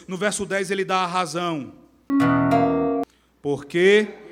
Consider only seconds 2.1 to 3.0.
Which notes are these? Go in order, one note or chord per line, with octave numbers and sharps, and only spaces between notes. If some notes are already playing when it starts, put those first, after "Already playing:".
Already playing: C#4
E2 B2
A#3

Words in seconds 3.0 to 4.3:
Porque